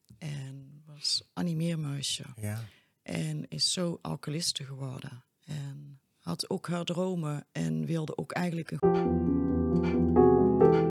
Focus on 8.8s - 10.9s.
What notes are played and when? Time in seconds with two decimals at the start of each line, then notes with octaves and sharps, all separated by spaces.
8.82 F3 G4
9.05 E2
9.27 C#3
9.50 E2
9.71 F3
9.94 E2
10.16 C3 F#4 G#4
10.38 G#3
10.60 E3 G4 A4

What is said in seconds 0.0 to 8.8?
En was animeermuisje. Ja. En is zo alcoholiste geworden. En had ook haar dromen en wilde ook eigenlijk een